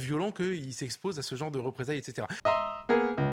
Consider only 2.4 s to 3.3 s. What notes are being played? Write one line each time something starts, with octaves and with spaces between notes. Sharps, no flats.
D#5 E5 A#5 C6
A#3 B3 G#4 A#4
C#2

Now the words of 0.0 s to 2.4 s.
violent qu'il s'expose à ce genre de représailles, etc.